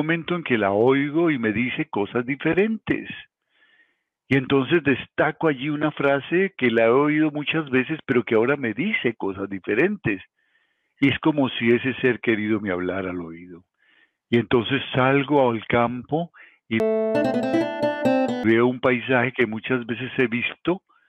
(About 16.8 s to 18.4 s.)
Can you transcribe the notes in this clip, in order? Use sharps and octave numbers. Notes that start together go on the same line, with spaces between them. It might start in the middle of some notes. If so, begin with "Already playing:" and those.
Already playing: A3
D4
C4
B3
C4
E4
D4
D4
C4
B3